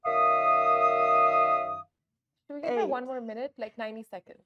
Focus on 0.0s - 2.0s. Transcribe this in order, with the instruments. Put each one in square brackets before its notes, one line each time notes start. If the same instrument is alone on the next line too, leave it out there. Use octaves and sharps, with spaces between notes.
[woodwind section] F#2 D#3 E5 F5 D#6